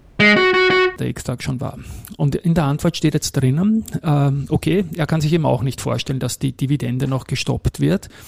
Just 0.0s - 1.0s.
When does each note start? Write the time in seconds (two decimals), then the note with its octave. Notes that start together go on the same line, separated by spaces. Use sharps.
0.20 G#3
0.36 F#4
0.54 F#4
0.71 F#4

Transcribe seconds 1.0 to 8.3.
der X-Tag schon war. Und in der Antwort steht jetzt drinnen, ähm, okay, er kann sich eben auch nicht vorstellen, dass die Dividende noch gestoppt wird,